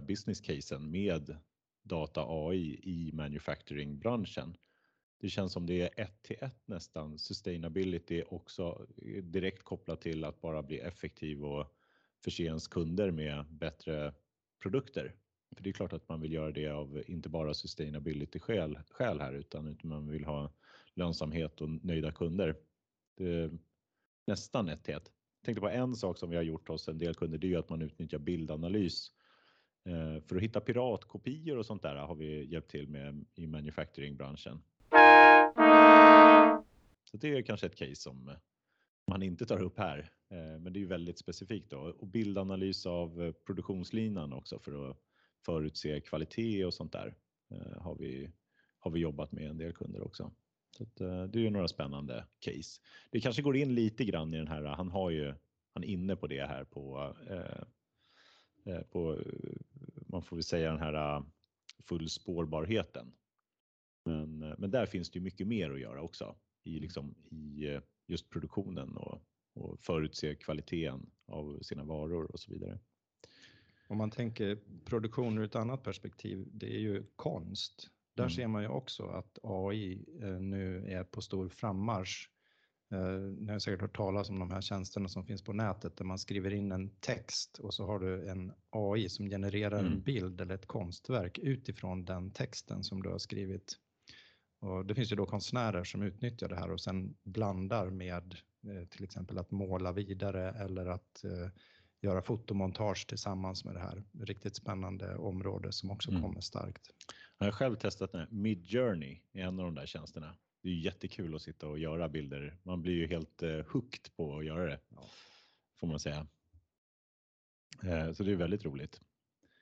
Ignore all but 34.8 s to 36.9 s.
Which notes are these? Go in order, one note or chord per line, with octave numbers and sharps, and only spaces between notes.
D#4 F4 A#4 G#5
A3 A#3 D#4